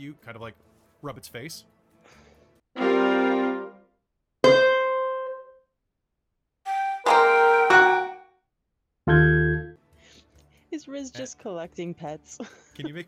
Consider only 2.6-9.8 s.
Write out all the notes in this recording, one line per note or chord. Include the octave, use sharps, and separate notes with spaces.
G3 C4 F4 A#4
C5
G5
G#3 A#3 C4 A#4 G5
A#3 F#4 F#6
D#2 F4 A4 G6 G#6